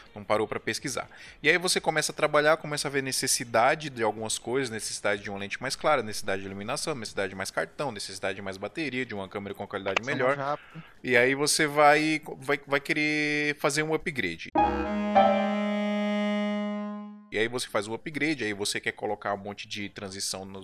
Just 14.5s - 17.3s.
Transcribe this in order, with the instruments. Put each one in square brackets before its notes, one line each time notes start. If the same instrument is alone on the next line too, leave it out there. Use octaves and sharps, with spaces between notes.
[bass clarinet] C#2 [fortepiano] D#4 G#5
[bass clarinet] G#3
[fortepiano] D5 E5 G5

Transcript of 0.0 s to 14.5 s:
não parou pra pesquisar. E aí você começa a trabalhar, começa a ver necessidade de algumas coisas, necessidade de uma lente mais clara, necessidade de iluminação, necessidade de mais cartão, necessidade de mais bateria, de uma câmera com qualidade melhor. E aí você vai, vai, vai querer fazer um upgrade.